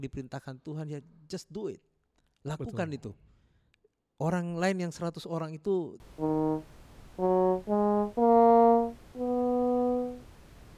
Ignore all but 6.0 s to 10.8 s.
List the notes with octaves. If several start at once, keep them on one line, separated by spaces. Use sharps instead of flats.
D#3
F#3
G#3
A#3
B3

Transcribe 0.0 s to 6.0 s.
diperintahkan Tuhan ya just do it, lakukan Betul. itu. Orang lain yang 100 orang itu